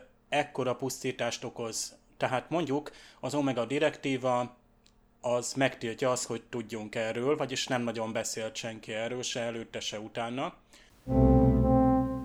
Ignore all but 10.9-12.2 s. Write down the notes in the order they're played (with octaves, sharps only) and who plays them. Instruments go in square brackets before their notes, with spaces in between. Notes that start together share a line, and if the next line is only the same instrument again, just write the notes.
[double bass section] C2 B2 A3 [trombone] C4
[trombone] C4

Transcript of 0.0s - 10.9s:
ekkora pusztítást okoz. Tehát mondjuk az Omega direktíva az megtiltja azt, hogy tudjunk erről, vagyis nem nagyon beszélt senki erről, se előtte, se utána.